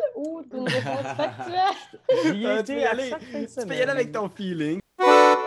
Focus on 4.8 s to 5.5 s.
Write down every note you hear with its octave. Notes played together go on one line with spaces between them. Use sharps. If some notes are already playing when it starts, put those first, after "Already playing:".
D4 F#4 A4 B4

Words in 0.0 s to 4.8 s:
ou d'une réponse factuelle? J'y Euh, tu peux y aller. Tu peux y avec ton feeling.